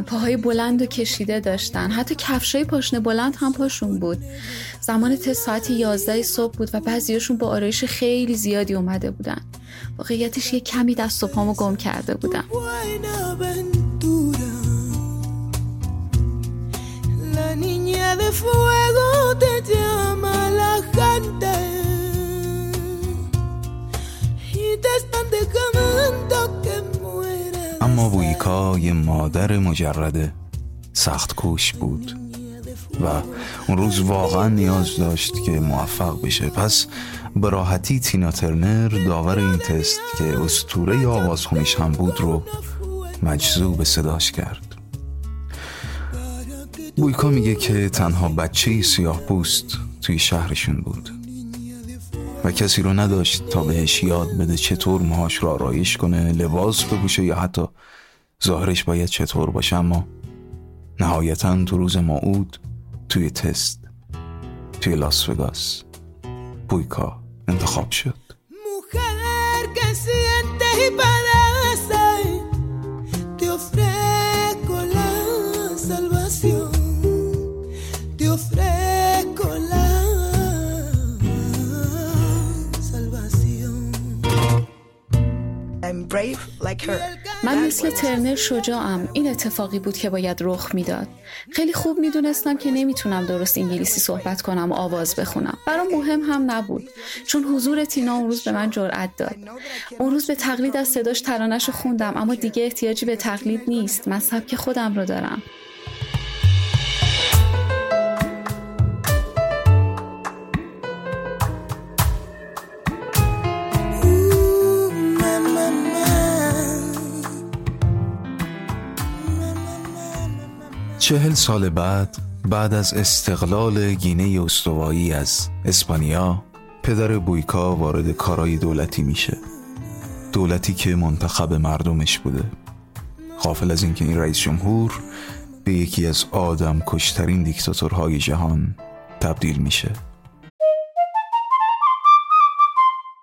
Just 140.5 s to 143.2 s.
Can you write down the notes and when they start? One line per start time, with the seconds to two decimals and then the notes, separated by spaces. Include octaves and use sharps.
140.60 D#5
140.97 F5
141.15 A5
141.33 A#5
141.51 C6
141.60 A5
141.69 A#5
141.81 D6
141.87 C6
142.05 D6
142.30 D#6
142.40 D6
142.59 D6
142.77 C6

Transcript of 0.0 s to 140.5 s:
پاهای بلند و کشیده داشتن. حتی کفشای پاشنه بلند هم پاشون بود. زمان تست ساعت 11 صبح بود و بعضیاشون با آرایش خیلی زیادی اومده بودن. واقعیتش یه کمی دست و پامو گم کرده بودم niña de fuego te llama la gente. Y te están dejando que mueras. اما بویکا یه مادر مجرد سخت کوش بود. و اون روز واقعا نیاز داشت که موفق بشه. پس به راحتی تینا ترنر داور این تست که استوره آوازخونیش هم بود رو مجذوب صداش کرد. بویکا میگه که تنها بچه سیاه پوست توی شهرشون بود و کسی رو نداشت تا بهش یاد بده چطور موهاش رو آرایش کنه لباس بپوشه یا حتی ظاهرش باید چطور باشه. اما نهایتا تو روز موعود توی تست توی لاس وگاس بویکا انتخاب شد. Ofrezco la salvación. I'm brave like her. من مثل ترنر شجاعم. این اتفاقی بود که باید رخ می‌داد. خیلی خوب می‌دونستم که نمی‌تونم درست انگلیسی صحبت کنم و آواز بخونم. برام مهم هم نبود. چون حضور تینا اون روز به من جرأت داد. اون روز به تقلید از صداش ترانش رو خوندم اما دیگه احتیاجی به تقلید نیست. من سبک خودم رو دارم. چهل سال بعد بعد از استقلال گینه استوایی از اسپانیا پدر بویکا وارد کارای دولتی میشه. دولتی که منتخب مردمش بوده. غافل از اینکه این رئیس جمهور به یکی از آدم کشترین دیکتاتورهای جهان تبدیل میشه.